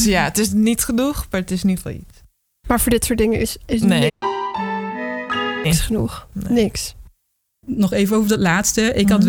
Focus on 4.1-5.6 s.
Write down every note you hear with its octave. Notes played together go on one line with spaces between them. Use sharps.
G4 A#5 B5
G3 A4 A5
B3 D#5
B3 G#4 D#6 G#6 F7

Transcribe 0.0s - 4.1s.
Ja, het is niet genoeg, maar het is in ieder geval iets. Maar voor dit soort dingen is, is Nee.